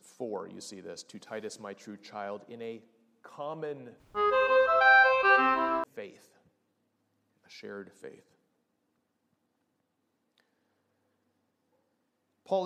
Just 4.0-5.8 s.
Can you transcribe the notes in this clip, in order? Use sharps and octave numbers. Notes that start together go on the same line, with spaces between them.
G#4
C5
C5
E5
G5
C5
G4
C4
E4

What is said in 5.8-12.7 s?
faith, a shared faith. Paul